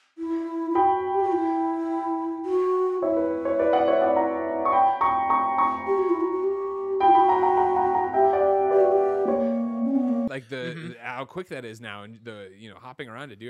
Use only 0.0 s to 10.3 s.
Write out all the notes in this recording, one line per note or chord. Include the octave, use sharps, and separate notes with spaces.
E4
E4
F#4 G5 B5
G4
F#4
E4
F#4
E4 C#5 E5
B4
C#5
B4 D5
D5 F#5
C#5 E5
D5 F#5
F#5 A#5
C#6
G5 B5
A#5 C#6
A#5 C#6
A#5 C#6
G4
F#4
E4
F#4
F#4
G4
F#4 G5 B5
E4
F#4 G5 B5
F#5 A#5
F#5 A#5
F#5 A#5
F#5 A#5
F#5 A#5
G4 E5 G5
D5 F#5
G4 B4 D5
F#4
G4
A#3 C#5
C#4
B3
A#3